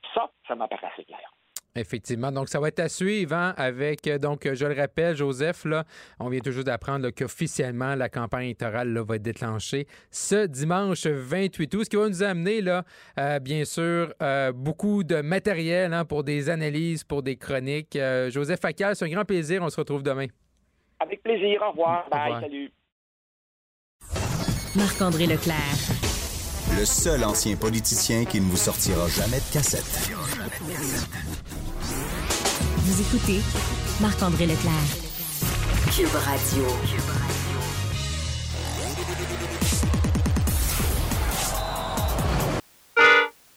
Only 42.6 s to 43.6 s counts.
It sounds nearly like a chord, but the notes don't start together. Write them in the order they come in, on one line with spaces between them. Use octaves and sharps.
A#4 D4 G#4 B4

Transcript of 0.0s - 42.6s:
Ça, ça m'apparaît assez clair. Effectivement. Donc, ça va être à suivre hein, avec, euh, donc, je le rappelle, Joseph, là, on vient toujours d'apprendre qu'officiellement, la campagne électorale là, va être déclenchée ce dimanche 28 août, ce qui va nous amener, là, euh, bien sûr, euh, beaucoup de matériel hein, pour des analyses, pour des chroniques. Joseph Facal, c'est un grand plaisir. On se retrouve demain. Avec plaisir. Au revoir. Bye. Salut. Marc-André Leclerc. Le seul ancien politicien qui ne vous sortira jamais de cassette. Vous écoutez Marc-André Leclerc. Cube Radio.